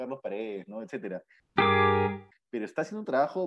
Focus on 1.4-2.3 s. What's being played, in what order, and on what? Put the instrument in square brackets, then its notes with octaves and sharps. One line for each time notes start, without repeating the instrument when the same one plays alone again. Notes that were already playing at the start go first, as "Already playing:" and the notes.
[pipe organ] G2 A#4 [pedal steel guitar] G4 G#4 D6